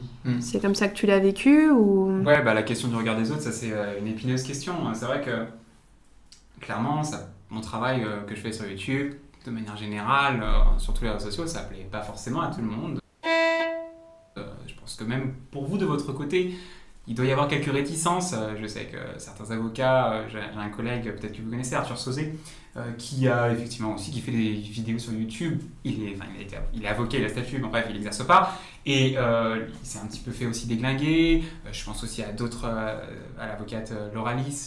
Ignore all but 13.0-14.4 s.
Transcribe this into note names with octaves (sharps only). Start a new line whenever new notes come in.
E4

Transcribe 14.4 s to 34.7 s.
Euh, je pense que même pour vous, de votre côté, il doit y avoir quelques réticences. Euh, je sais que certains avocats, j'ai un collègue, peut-être que vous connaissez, Arthur Sauzé, qui a effectivement aussi qui fait des vidéos sur YouTube. Il est, avocat, il a statut, mais bref, il n'exerce pas. Et il s'est un petit peu fait aussi déglinguer. je pense aussi à d'autres, à l'avocate Laura